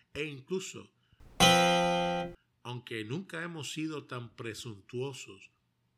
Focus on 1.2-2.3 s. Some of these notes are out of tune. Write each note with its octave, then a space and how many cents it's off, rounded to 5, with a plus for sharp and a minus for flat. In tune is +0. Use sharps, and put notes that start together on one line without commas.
F3 +0 C4 +0 B4 +0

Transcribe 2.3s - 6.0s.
aunque nunca hemos sido tan presuntuosos